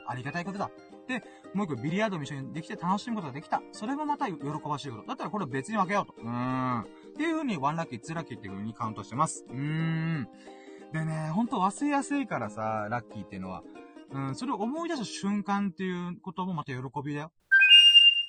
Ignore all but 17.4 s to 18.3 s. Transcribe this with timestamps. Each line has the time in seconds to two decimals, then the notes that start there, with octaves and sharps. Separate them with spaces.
17.52 G6
17.61 D#7
17.70 F7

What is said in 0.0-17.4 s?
ありがたいことだ。で、もう一個ビリヤードも一緒にできて楽しむことができた。それもまた喜ばしいこと。だったらこれ別に分けようと。うーん。っていう風に、ワンラッキー、ツーラッキーっていう風にカウントしてます。うーん。でね、ほんと忘れやすいからさ、ラッキーっていうのは。うん、それを思い出す瞬間っていうこともまた喜びだよ。